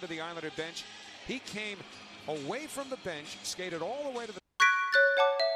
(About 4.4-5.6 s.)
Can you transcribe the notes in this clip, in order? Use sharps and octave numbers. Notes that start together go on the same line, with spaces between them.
C#6 F#6 G#6 A#6 B6 D7
C#5 F#6 A6
C#5 F#5 A5 D6
E5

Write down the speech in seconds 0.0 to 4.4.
to the Islander bench. He came away from the bench, skated all the way to the